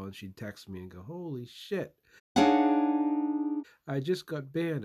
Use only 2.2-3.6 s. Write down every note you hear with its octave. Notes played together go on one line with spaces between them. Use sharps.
D4 D#4 G#4 C#5 F5 F#5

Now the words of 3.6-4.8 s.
I just got banned.